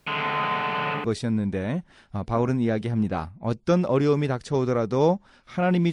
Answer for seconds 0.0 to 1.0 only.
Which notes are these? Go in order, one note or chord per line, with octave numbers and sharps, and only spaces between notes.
D3 G#3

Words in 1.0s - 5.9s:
것이었는데 어, 바울은 이야기합니다. 어떤 어려움이 닥쳐오더라도 하나님이